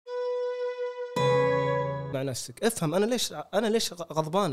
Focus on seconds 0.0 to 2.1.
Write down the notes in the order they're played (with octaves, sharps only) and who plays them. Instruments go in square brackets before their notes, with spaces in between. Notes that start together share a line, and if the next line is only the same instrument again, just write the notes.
[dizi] B4
[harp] E2 C#3 G3 [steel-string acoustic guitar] B4 [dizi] C#5